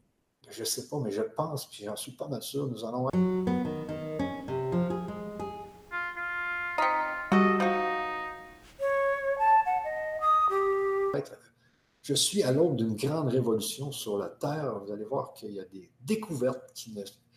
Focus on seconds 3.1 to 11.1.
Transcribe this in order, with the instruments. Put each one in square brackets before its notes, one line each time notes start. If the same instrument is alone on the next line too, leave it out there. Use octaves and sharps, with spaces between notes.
[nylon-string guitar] F#3
B3
D#3
D#3
C#4
C3
F3
G#4
G#3
G#4
[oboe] F4
F4
[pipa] C4 D#4 [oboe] F4 [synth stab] D#6 B6 C#7
[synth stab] G3 [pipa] F#4 A4 [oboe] D#5
[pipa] F3 F#4 [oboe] D#4
[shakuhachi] C#5
A5
F#5
D#5
D#6
G4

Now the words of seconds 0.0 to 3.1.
je ne sais pas, mais je pense, puis j'en suis pas mal sûr, nous allons